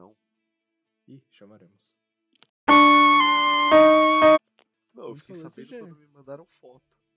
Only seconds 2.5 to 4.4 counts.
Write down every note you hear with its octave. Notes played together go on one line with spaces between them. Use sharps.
D4 C#6
C6
D#4 C#6
D#4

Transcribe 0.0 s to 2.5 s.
Não. Ih, chamaremos.